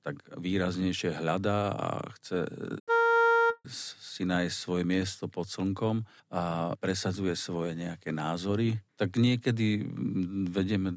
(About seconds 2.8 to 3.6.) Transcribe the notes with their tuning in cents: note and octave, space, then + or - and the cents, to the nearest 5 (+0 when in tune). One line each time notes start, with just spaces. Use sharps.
A#4 -10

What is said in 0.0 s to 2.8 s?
tak výraznejšie hľadá a chce